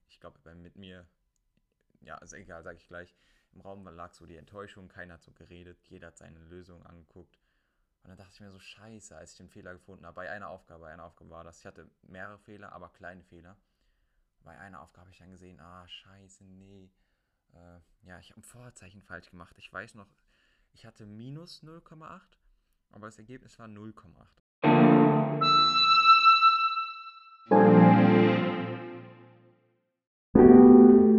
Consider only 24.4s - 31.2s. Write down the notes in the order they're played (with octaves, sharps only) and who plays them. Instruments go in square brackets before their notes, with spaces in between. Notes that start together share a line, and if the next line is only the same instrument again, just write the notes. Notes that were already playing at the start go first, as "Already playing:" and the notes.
[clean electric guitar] D3 F3 A3 A#3 C4
[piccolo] E6
[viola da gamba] A#2 [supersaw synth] F3 C4 [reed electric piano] G3 D4 [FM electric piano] A4 C5 G#5
[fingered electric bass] A3 [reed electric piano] B3 F#4 G4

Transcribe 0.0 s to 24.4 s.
Ich glaube, mit mir, ja, ist egal, sage ich gleich. Im Raum lag so die Enttäuschung, keiner hat so geredet, jeder hat seine Lösung angeguckt. Und dann dachte ich mir so, scheiße, als ich den Fehler gefunden habe. Bei einer Aufgabe, bei einer Aufgabe war das. Ich hatte mehrere Fehler, aber kleine Fehler. Bei einer Aufgabe habe ich dann gesehen, ah, scheiße, nee äh, ja, ich habe ein Vorzeichen falsch gemacht. Ich weiß noch, ich hatte minus 0,8, aber das Ergebnis war 0,8.